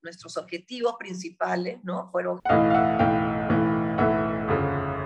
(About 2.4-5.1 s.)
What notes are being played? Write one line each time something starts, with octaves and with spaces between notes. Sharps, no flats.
F#5
B1 A2 E3 D#5 F5
F5
E5 F#5
B1 A2 E3 F5 G5
B1 A2 E3
B1 A2 E3 E5 F#5
G1 F2 C#3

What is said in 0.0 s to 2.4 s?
nuestros objetivos principales ¿no? fueron,